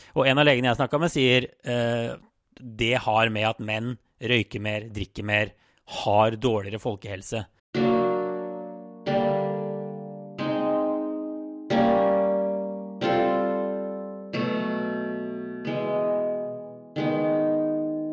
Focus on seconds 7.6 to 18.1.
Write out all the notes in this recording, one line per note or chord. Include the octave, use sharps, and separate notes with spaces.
F#3 A#3 D4 F#4
D3 G3 A#3 D4
G#3 C4 D#4
G3 A#3 C#4
G3 C4 F4 A4
B2 F#3 A3
E3 G#3 B3
D#3 G#3 B3